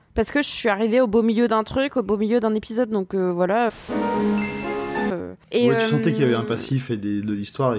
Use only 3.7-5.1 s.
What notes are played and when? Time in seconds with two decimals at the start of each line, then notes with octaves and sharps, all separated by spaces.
3.88 G#3 A3 B3 D4 D#4
4.01 A#4
4.14 C#3 G#3
4.38 C7 E7
4.62 C#4 F4 G#4
4.95 G#3 B3 G#5 A5 A6